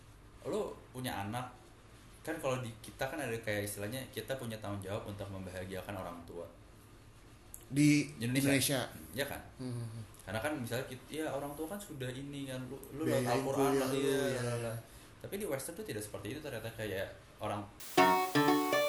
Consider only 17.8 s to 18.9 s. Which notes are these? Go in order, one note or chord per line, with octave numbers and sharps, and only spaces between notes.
F#2 F#4
D3
F#4
D5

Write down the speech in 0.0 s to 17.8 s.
lo punya anak? Kan kalau di kita kan ada kayak istilahnya kita punya tanggung jawab untuk membahagiakan orang tua. Di Indonesia. Indonesia, ya kan? Hmm. karena kan misalnya kita, ya orang tua kan sudah ini kan lu lu Biayain Al-Quran lah, lu, iya, ya. Tapi di Western tuh tidak seperti itu ternyata kayak orang